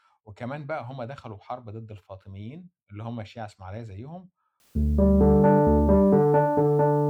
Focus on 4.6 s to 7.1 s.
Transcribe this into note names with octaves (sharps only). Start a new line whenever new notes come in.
D2
G3
D3
D4
D2
G3
D3
D4
D3
D4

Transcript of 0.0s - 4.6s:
وكمان بقى هم دخلوا حرب ضد الفاطميين اللي هم شيعة إسماعيلية زيهم،